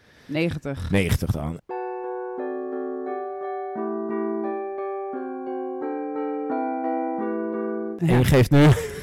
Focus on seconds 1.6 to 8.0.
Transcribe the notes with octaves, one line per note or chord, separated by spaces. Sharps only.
F#4 B4 F#5 A5
F#4 B4 F#5 A5
C4 F#4 A4 D5
C4 F#4 A4 D5
G4 D5 F#5
G4 D5 F#5
A3 E4 G4
A3 E4 G4
G4 D5 G5
G4 D5 G5
C4 F#4 C5 G5
C4 F#4 C5 G5
D4 A4 C5 G5
D4 A4 C5 G5
C4 E4 B4 E5 G5
C4 E4 B4 E5 G5
A3 E4 G4 B4
A3 E4 G4 B4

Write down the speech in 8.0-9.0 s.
En je geeft nu,